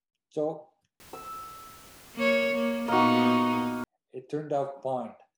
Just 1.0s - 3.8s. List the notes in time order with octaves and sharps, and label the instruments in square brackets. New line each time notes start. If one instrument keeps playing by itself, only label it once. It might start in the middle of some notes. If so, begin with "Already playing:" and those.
[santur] E6
[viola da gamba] A#3 C#5
A#3
[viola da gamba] A#2 B3 D#4 [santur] A#3 F#4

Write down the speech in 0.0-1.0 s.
So